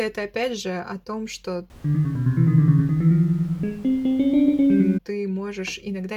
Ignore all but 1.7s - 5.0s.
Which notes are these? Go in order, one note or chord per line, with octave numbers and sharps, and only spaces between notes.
D3
D#3
C#3
B2
C3
E3
D#3
D3
C#3
C#3
D#3
E3
F3
G#3
C4
C4
C#4
D4
D4
C#4
G3
F#3